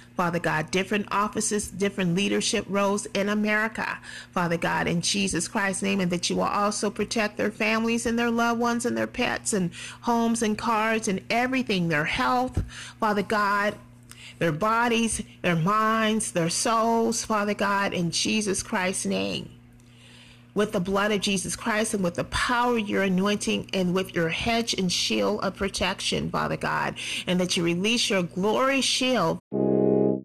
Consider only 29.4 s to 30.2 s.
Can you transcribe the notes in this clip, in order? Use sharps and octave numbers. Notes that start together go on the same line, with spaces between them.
C2 G#3 F#4 G#4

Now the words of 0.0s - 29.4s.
Father God, different offices, different leadership roles in America. Father God, in Jesus Christ's name, and that you will also protect their families and their loved ones and their pets and homes and cars and everything, their health. Father God, their bodies, their minds, their souls, Father God, in Jesus Christ's name with the blood of Jesus Christ and with the power of your anointing and with your hedge and shield of protection, Father God, and that you release your glory shield,